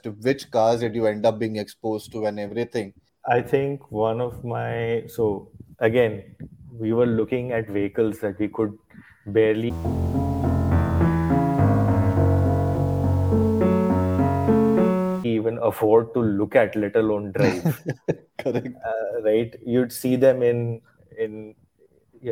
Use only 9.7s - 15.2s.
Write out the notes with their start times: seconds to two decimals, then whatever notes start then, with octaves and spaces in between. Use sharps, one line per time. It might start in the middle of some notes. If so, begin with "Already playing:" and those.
Already playing: E2
9.85 F1
10.14 C#3
10.44 F1
10.71 E2
11.01 E3
11.30 C#3
11.58 G#1
11.88 F#2
12.17 F#1
12.45 C#3
12.75 F#1
13.04 F#2
13.32 A3
13.61 F#3
13.90 F#2
14.19 C#3
14.48 A3
14.77 F#3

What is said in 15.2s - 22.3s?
even afford to look at let alone drive correct uh, right you'd see them in in you